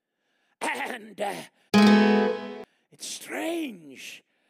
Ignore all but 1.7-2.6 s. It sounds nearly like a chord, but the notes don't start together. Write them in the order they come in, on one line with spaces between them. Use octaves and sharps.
G#3 A3 F#4 B3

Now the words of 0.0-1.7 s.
And uh,